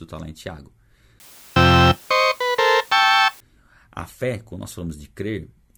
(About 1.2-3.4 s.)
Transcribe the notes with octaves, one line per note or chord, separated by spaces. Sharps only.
F2 C3 G5 E6
C5 D#5 C#6
B4
A4 A#4 C5
G5 A5 C#6 E6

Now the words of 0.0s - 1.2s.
está lá em Tiago.